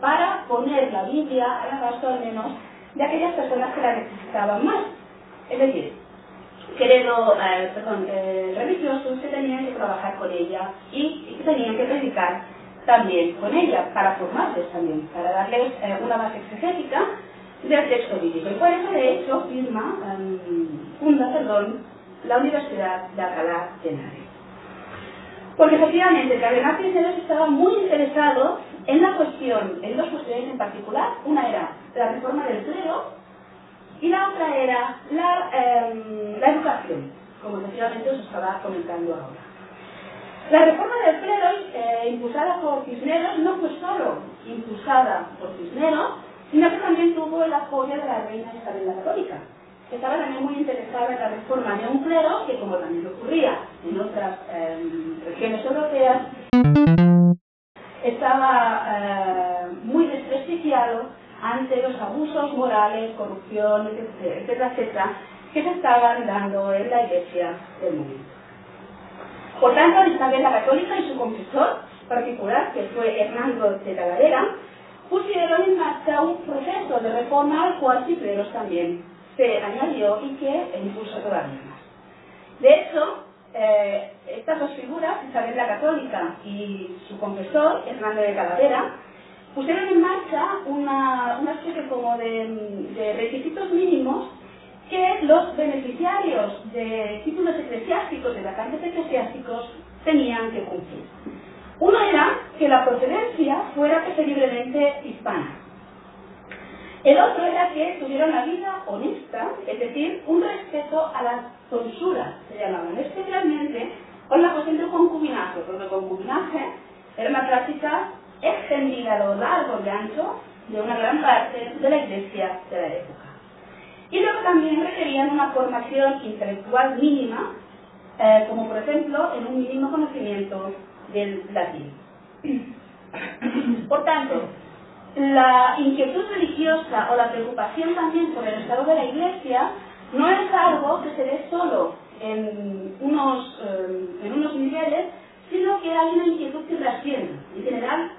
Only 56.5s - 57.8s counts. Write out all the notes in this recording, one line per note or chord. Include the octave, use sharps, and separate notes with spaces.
B3
D3
D4
E3
F3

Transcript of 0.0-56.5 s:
para poner la Biblia al abasto al menos de aquellas personas que la necesitaban más. Es decir, credo, eh, eh, religiosos que tenían que trabajar con ella y, y que tenían que predicar también con ella, para formarles también, para darles eh, una base exegética del texto bíblico. Y por eso, de hecho, firma, em, funda, perdón, la Universidad de Alcalá de Henares. Porque efectivamente cardenal Cisneros estaba muy interesado en la cuestión, en dos cuestiones en particular. Una era la reforma del clero y la otra era la, em, la educación, como efectivamente os estaba comentando ahora. La reforma del clero, eh, impulsada por Cisneros, no fue solo impulsada por Cisneros, sino que también tuvo el apoyo de la reina Isabel la Católica, estaba también muy interesada en la reforma de un clero que, como también ocurría en otras em, regiones europeas,